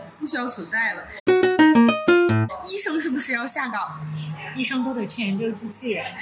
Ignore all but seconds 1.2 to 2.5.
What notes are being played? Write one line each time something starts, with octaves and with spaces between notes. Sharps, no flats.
F#4
F#4
D#4
A#3
D#5
F4
A2